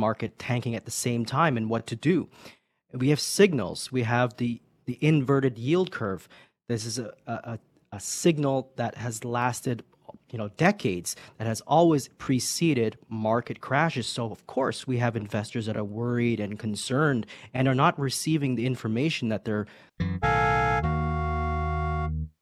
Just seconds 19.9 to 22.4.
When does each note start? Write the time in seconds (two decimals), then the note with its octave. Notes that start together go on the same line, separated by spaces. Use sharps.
20.00 F#2 E3
20.23 B1 A2 D#3 A4 F5 G#5
20.83 D#2 D#3 A#3 F#4 F5